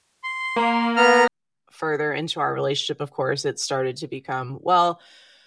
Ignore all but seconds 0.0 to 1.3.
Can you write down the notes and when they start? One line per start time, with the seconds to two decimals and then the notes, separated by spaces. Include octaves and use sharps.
0.23 C6
0.56 A#3
0.96 B3 A#5 F6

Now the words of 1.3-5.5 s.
further into our relationship, of course, it started to become, well,